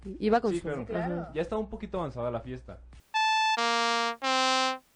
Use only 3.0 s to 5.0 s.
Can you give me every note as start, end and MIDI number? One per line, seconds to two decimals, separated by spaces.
3.15 3.53 81
3.57 4.10 58
4.23 4.73 60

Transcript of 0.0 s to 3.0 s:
Iba con Sí, sus claro. Ajá. Ya estaba un poquito avanzada la fiesta.